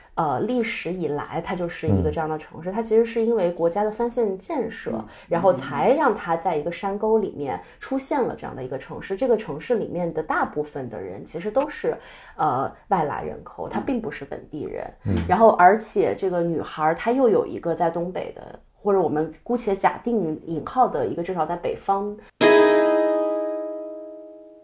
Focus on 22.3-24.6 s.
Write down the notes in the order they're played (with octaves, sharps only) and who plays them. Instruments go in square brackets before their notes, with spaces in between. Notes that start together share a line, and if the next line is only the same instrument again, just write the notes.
[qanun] D#4 E4 G#4 D#5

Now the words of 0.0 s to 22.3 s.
呃历史以来它就是一个这样的城市，它其实是因为国家的三线建设，然后才让它在一个山沟里面出现了这样的一个城市。这个城市里面的大部分的人其实都是呃外来人口，他并不是本地人。然后而且这个女孩。她又有一个在东北的，或者我们姑且假定引号的一个，至少在北方，